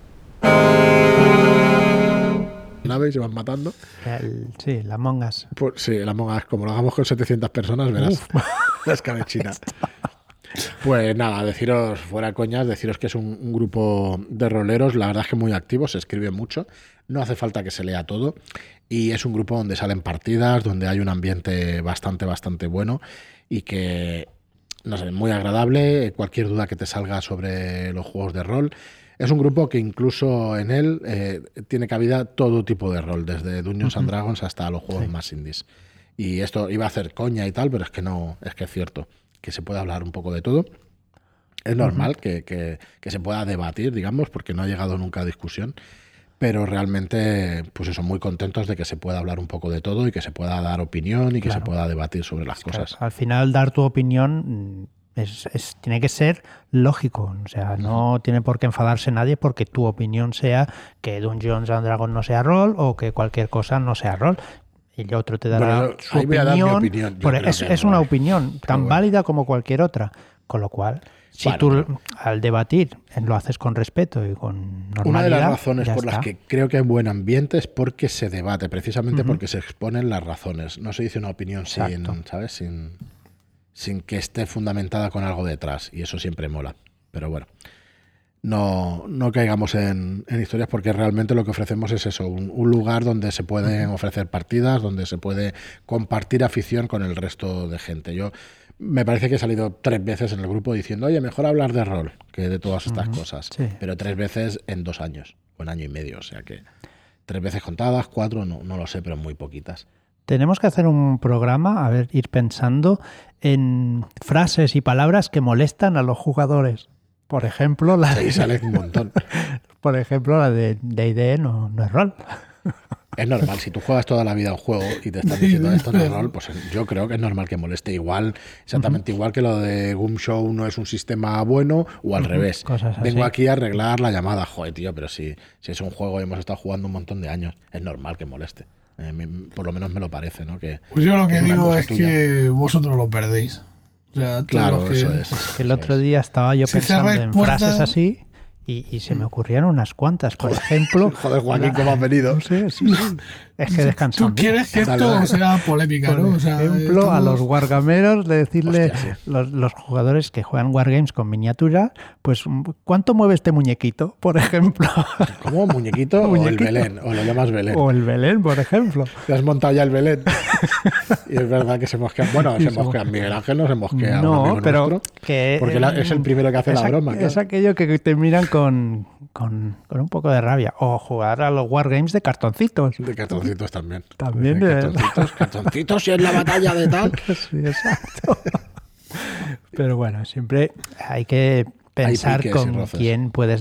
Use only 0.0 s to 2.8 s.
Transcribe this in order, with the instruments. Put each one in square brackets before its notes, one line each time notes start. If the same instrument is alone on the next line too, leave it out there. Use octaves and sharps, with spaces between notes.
[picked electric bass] G#1 D#3 A3 [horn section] C3 G#3
[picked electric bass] D3 F#3 A3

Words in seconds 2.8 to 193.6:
nave y se van matando. El- sí, la mongas. Pues sí, la Among Us, como lo hagamos con 700 personas, verás la escabechina. Pues nada, deciros, fuera coñas, deciros que es un, un grupo de roleros, la verdad es que muy activo, se escribe mucho, no hace falta que se lea todo, y es un grupo donde salen partidas, donde hay un ambiente bastante, bastante bueno, y que, no sé, muy agradable, cualquier duda que te salga sobre los juegos de rol. Es un grupo que incluso en él eh, tiene cabida todo tipo de rol, desde Dungeons and Dragons hasta los juegos más indies. Y esto iba a hacer coña y tal, pero es que no, es que es cierto, que se puede hablar un poco de todo. Es normal que, que- que se pueda debatir, digamos, porque no ha llegado nunca a discusión. Pero realmente, pues eso, muy contentos de que se pueda hablar un poco de todo y que se pueda dar opinión y que se pueda debatir sobre las cosas. Al final dar tu opinión es, es- tiene que ser lógico. O sea, no tiene por qué enfadarse nadie porque tu opinión sea que Dungeons and Dragons no sea rol o que cualquier cosa no sea rol. Y el otro te dará Bueno, su a dar opinión. opinión. Creo es una opinión tan bueno. válida como cualquier otra. Con lo cual, si Bueno, tú al debatir lo haces con respeto y con normalidad, Una de las razones por las que creo que hay buen ambiente es porque se debate, precisamente porque se exponen las razones. No se dice una opinión sin. ¿sabes? Sin, sin que esté fundamentada con algo detrás. Y eso siempre mola. Pero bueno, no, no caigamos en, en historias porque realmente lo que ofrecemos es eso, un, un lugar donde se pueden ofrecer partidas, donde se puede compartir afición con el resto de gente. Yo me parece que he salido tres veces en el grupo diciendo, oye, mejor hablar de rol que de todas estas cosas. sí. Pero tres veces en dos años, o en año y medio. O sea que tres veces contadas, cuatro, no, no lo sé, pero muy poquitas. Tenemos que hacer un programa, a ver, ir pensando en frases y palabras que molestan a los jugadores. Por ejemplo, la, Ahí sale un montón. por ejemplo, la de D&D no, no es rol. Es normal, si tú juegas toda la vida un juego y te están diciendo esto no es rol, pues yo creo que es normal que moleste igual, exactamente igual que lo de Goom Show no es un sistema bueno o al revés. cosas así. Vengo aquí a arreglar la llamada, joder, tío, pero si, si es un juego y hemos estado jugando un montón de años, es normal que moleste. Eh, me- por lo menos me lo parece, ¿no? Que, Pues yo lo que una digo es tuya. que vosotros lo perdéis. O sea, Claro, que- eso es. Que el otro día estaba yo Si pensando en puertas- frases así y, y se me ocurrieron unas cuantas. Por ejemplo, Joder, Joaquín, ¿cómo has venido? no sé, sí, sí. es que descansamos. Tú quieres que esto sea polémica, Por ¿no? O sea, ejemplo, a los wargameros de decirle Hostia, sí. los, los jugadores que juegan wargames con miniatura, pues ¿cuánto mueve este muñequito? Por ejemplo, ¿Cómo? ¿Muñequito, o el Muñequito. Belén? ¿O lo llamas Belén? o el Belén, por ejemplo. Te has montado ya el Belén. y es verdad que se mosquean. Bueno, se mosquean. Miguel Ángel no se mosquea. un No, amigo pero nuestro, que Porque la- es el primero que hace la es broma, claro. Es aquello que te miran con, con, con un poco de rabia. O jugar a los wargames de cartoncitos. De cartoncitos también. También De de- cartoncitos, cartoncitos y en la batalla de tal. Sí, exacto. Pero bueno, siempre hay que pensar piques con quién puedes